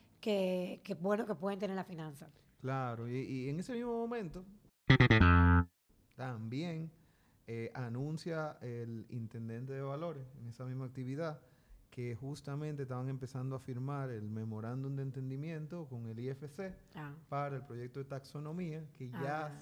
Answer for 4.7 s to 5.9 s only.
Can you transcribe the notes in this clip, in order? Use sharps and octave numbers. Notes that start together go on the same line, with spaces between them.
C3
B2
A2
F2